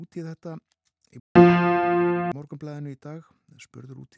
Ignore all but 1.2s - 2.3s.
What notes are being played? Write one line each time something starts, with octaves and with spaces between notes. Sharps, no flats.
F3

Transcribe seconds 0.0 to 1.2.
út í þetta í